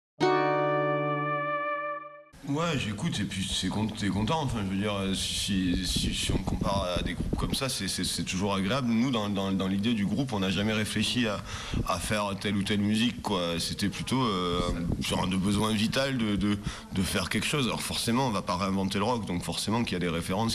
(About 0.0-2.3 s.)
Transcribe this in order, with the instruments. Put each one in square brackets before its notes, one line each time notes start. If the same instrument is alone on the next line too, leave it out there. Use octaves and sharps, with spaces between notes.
[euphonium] D3 [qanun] D#4 F#4 [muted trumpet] D5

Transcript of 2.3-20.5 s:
Ouais, j'écoute et puis c'est content. Enfin, je veux dire, si, si, on compare à des groupes comme ça, c'est toujours agréable. Nous, dans, l'idée du groupe, on n'a jamais réfléchi à, faire telle ou telle musique. C'était plutôt euh, de besoin vital de, faire quelque chose. Alors forcément, on va pas réinventer le rock, donc forcément qu'il y a des références